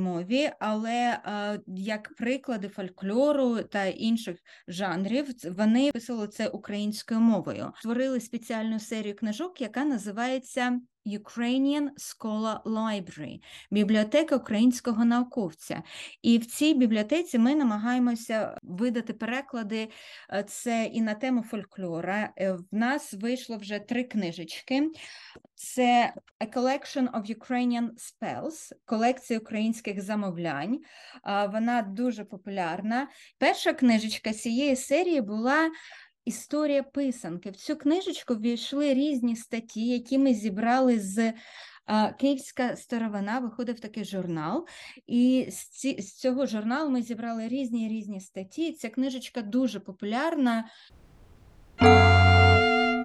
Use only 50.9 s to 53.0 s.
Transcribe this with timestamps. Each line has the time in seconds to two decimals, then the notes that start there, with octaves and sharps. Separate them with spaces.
51.81 F#2 B3 A4 F5 F#5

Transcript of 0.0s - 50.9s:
мові, але е, як приклади фольклору та інших жанрів, вони писали це українською мовою. Створили спеціальну серію книжок, яка називається Ukrainian Scholar Library, бібліотека українського науковця. І в цій бібліотеці ми намагаємося видати переклади. Е, це і на тему фольклора. Е, в нас вийшло вже три книжечки. Це A Collection of Ukrainian Spells, колекція українських замовлянь. Вона дуже популярна. Перша книжечка цієї серії була. Історія писанки. В цю книжечку ввійшли різні статті, які ми зібрали з Київська старовина, виходив такий журнал, і з, ці, з цього журналу ми зібрали різні різні статті. Ця книжечка дуже популярна.